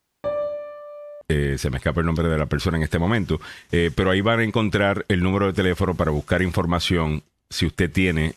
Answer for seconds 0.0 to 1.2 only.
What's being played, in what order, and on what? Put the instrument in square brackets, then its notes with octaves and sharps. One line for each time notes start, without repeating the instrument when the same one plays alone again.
[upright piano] D5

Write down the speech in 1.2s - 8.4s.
Eh, se me escapa el nombre de la persona en este momento. pero ahí van a encontrar el número de teléfono para buscar información si usted tiene